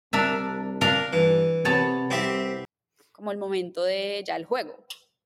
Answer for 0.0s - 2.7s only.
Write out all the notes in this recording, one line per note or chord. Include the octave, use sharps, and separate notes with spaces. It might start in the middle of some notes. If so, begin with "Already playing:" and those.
C2 D4 A#4 E5
D4 A#4 F5
G2 E3
C3 B3 C#5 A5
C2 C4 G4 E5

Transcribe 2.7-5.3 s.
como el momento de ya el juego.